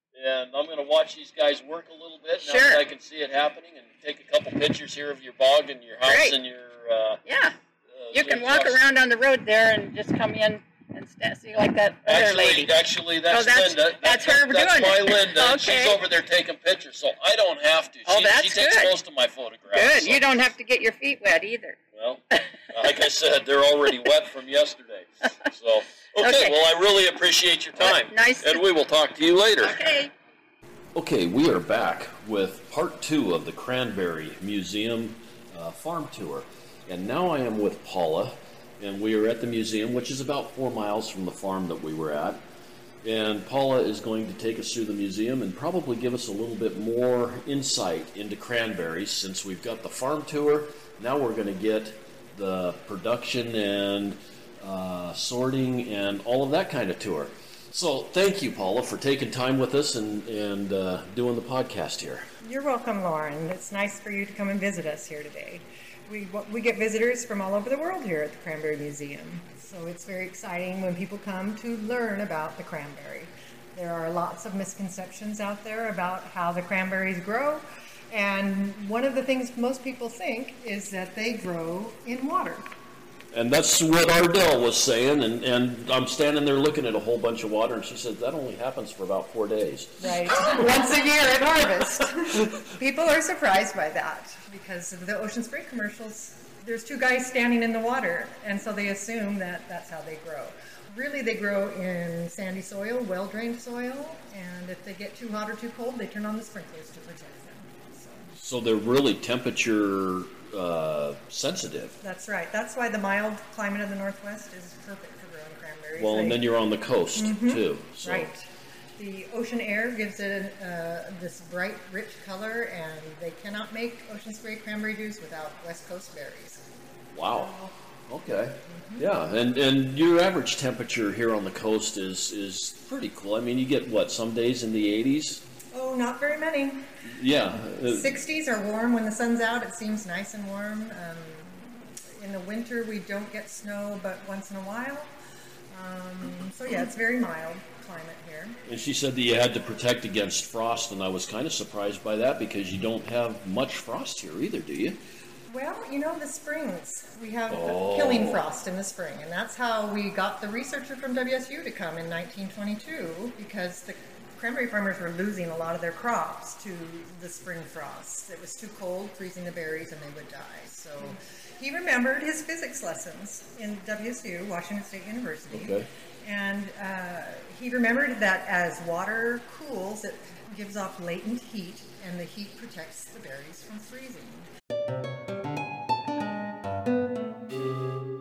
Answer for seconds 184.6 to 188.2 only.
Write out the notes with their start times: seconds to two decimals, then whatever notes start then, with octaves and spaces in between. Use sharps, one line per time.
184.70 D5
184.88 C3
185.04 C#5
185.28 G3
185.44 D3
185.57 G#5
185.89 A5
186.08 D4
186.20 G#3
186.64 G2
186.86 B3
187.16 A3
187.50 C3 C#4 G4 G#4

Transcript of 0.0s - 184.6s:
And I'm going to watch these guys work a little bit now Sure. that I can see it happening and take a couple pictures here of your bog and your house Great. and your. Uh, Yeah. Uh, You can walk house. around on the road there and just come in and sta see like that other Actually, lady. actually, that's, Oh, that's- Linda. that's That- her That's doing my it. Linda. and She's over there taking pictures, so I don't have to. She, Oh, that's she takes good. most of my photographs. Good. so- You don't have to get your feet wet either. Well, like I said, they're already wet from yesterday. So, okay, Okay. well, I really appreciate your Well, time. nice And to- we will talk to you later. Okay. Okay, we are back with part two of the Cranberry Museum uh, farm tour. And now I am with Paula, and we are at the museum, which is about four miles from the farm that we were at. And Paula is going to take us through the museum and probably give us a little bit more insight into cranberries since we've got the farm tour. Now we're going to get the production and uh, sorting and all of that kind of tour. So thank you, Paula, for taking time with us and, and uh, doing the podcast here. You're welcome, Lauren. It's nice for you to come and visit us here today. We, we get visitors from all over the world here at the Cranberry Museum, so it's very exciting when people come to learn about the cranberry. There are lots of misconceptions out there about how the cranberries grow, and one of the things most people think is that they grow in water. And that's what Ardell was saying, and, and I'm standing there looking at a whole bunch of water, and she said that only happens for about four days. Right, once a year at harvest. People are surprised by that because of the Ocean Spray commercials. There's two guys standing in the water, and so they assume that that's how they grow. Really, they grow in sandy soil, well drained soil, and if they get too hot or too cold, they turn on the sprinklers to protect them. So So they're really temperature uh, sensitive. that's right. That's why the mild climate of the Northwest is perfect for growing cranberries. Well, and then you're on the coast too. So. Right. The ocean air gives it uh, this bright, rich color, and they cannot make ocean spray cranberry juice without West Coast berries. Wow. Okay. Yeah, and and your average temperature here on the coast is is pretty cool. I mean, you get what some days in the 80s. Oh, not very many. Yeah. uh, 60s are warm when the sun's out. It seems nice and warm. Um, in the winter, we don't get snow, but once in a while. Um, so yeah, it's very mild climate here. And she said that you had to protect against frost, and I was kind of surprised by that because you don't have much frost here either, do you? Well, you know, the springs. We have Oh. killing frost in the spring, and that's how we got the researcher from WSU to come in 1922 because the cranberry farmers were losing a lot of their crops to the spring frost. It was too cold, freezing the berries, and they would die. So he remembered his physics lessons in WSU, Washington State University. Okay. And uh, he remembered that as water cools, it gives off latent heat, and the heat protects the berries from freezing.